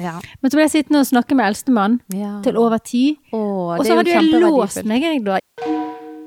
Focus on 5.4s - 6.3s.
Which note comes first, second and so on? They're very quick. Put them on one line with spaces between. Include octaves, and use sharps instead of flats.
A#4 F#5 D#4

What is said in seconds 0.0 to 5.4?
Ja. Men så ble jeg sittende og snakke med eldstemann Ja. til over ti. Og det så hadde jeg låst meg, jeg da.